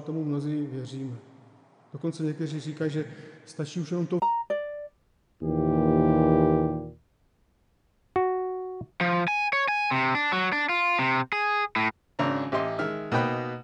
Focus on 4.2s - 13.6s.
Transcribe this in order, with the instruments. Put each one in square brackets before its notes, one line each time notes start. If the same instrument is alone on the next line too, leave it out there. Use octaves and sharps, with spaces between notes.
[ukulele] A#5
D5
[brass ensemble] D#2 A#2 E3 G4
[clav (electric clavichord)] F#4
[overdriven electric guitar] F3
G#5
C#5
G#5
C3
D4
F#3
D4
F4
C3
G#4
A2
[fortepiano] G#1 C#3 C#4 D4 A#5
A1 G4 D#5 C6
D#3 G#3 E5 F6
B2 A#3 D#4 G5 B5 F#6